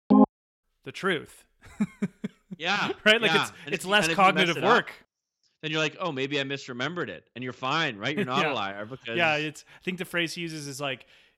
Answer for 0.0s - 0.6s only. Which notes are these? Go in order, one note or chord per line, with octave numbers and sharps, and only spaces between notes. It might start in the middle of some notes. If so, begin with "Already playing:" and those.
G#3 C4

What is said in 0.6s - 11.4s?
the truth. Yeah. right? Like yeah. it's And it's less and if you mess cognitive it up, work. then you're like, oh, maybe I misremembered it, and you're fine, right? You're not Yeah. a liar because Yeah, it's I think the phrase he uses is like